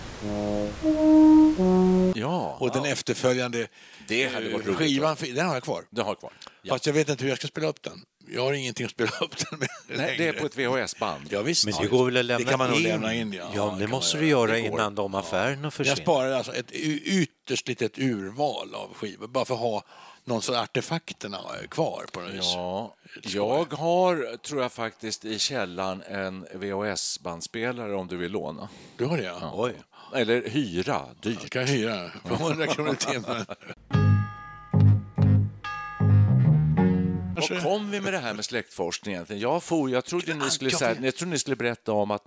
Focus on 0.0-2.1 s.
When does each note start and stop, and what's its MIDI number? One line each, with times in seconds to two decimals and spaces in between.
0.21 0.68 44
0.84 1.49 63
1.57 2.10 54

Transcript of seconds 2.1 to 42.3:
Ja. och den efterföljande Det hade varit eh, roligt skivan, den har jag kvar. Du har kvar? Ja. Fast jag vet inte hur jag ska spela upp den. Jag har ingenting att spela upp den med Nej, det är längre. på ett VHS-band. Ja, visst. Men Ja, det går väl att lämna det kan man nog in? lämna in. Ja, Ja, det det måste du göra innan de affärerna Jag försvinner. sparade alltså ett ytterst litet urval av skivor bara för att ha någon sorts artefakterna kvar på något vis. Ja, jag har, tror jag faktiskt, i källaren en VHS-bandspelare om du vill låna. Du har det ja. Oj. Eller hyra, Jag dyrt. kan hyra för 100 kronor i timmen. Vad kom vi med det här med släktforskning egentligen? Jag, for, jag, trodde ni skulle, jag säga, jag trodde ni skulle berätta om att